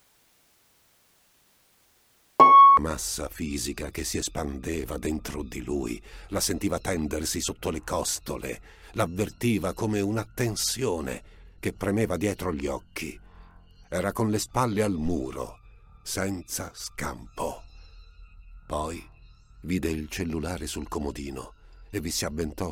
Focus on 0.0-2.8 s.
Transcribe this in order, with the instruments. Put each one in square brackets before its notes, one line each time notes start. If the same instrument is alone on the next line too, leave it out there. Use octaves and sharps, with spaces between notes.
[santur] C#6